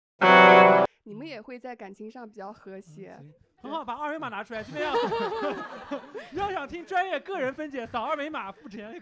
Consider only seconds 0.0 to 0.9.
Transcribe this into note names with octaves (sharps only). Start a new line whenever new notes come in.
C3 E3 F#3 G3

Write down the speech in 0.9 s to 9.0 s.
你们也会在感情上比较和谐。很好，把二维码拿出来，怎么样？要想听专业个人分解，扫二维码付钱。